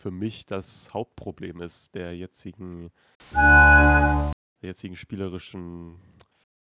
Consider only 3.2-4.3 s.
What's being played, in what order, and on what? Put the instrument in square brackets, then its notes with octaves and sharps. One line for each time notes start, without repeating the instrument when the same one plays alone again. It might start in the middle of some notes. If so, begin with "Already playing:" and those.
[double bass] D2 D3 [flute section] G#5 F#6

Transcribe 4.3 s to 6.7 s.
der jetzigen spielerischen äh,